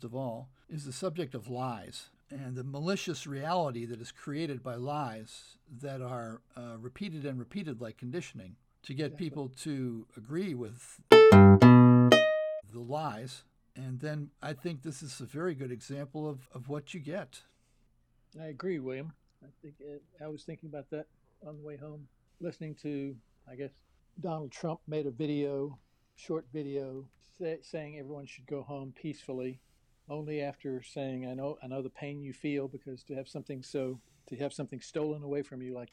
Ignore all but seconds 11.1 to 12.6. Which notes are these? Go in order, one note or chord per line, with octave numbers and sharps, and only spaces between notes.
A4
G2
B2
D#5